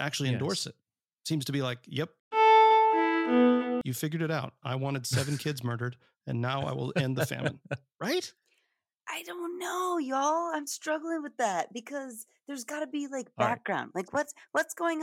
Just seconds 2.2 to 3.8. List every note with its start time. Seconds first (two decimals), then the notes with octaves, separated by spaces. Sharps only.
2.34 A4
2.93 E4
3.28 B3